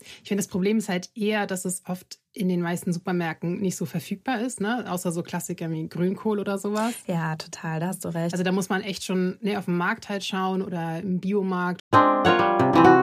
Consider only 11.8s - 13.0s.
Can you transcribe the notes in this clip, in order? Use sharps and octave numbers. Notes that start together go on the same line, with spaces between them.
G#3 C4 D4
F4 A#4 C#5 F#5
G3
C3
C3 E3 C4
F#4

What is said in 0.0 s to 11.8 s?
Ich finde, das Problem ist halt eher, dass es oft in den meisten Supermärkten nicht so verfügbar ist, ne? Außer so Klassiker wie Grünkohl oder sowas. Ja, total, da hast du recht. Also da muss man echt schon ne, auf dem Markt halt schauen oder im Biomarkt